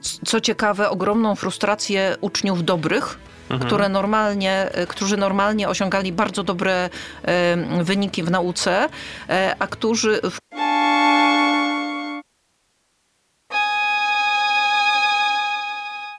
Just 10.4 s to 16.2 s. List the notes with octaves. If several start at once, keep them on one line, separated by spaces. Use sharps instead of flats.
D4 F5 G#5 A5 C#6
G#5 D#6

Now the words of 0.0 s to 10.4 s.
co ciekawe, ogromną frustrację uczniów dobrych, mhm. które normalnie, e, którzy normalnie osiągali bardzo dobre e, wyniki w nauce, e, a którzy,